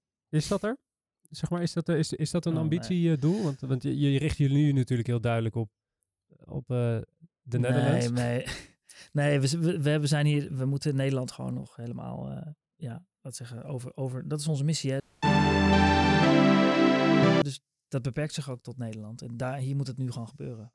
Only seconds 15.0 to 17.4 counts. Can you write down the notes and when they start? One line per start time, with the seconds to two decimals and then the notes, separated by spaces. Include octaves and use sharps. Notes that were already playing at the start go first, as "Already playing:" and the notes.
15.22 E2 D3 G3 A5
15.73 E2 D3 G3 G5
16.22 D3 G3 C4 E4 E5
16.73 D3 G3 C4 E4
17.22 C3 E3 G3 E4 D5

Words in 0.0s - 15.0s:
is dat er? Zeg maar, is dat, eh, is, is dat een Oh, nee. ambitiedoel? Want, want je, je richt jullie nu natuurlijk heel duidelijk op, op de Netherlands. Nee, nee. nee we, we, we hebben- zijn hier, we moeten Nederland gewoon nog helemaal, ja, wat zeggen, over, over. Dat is onze missie, hè?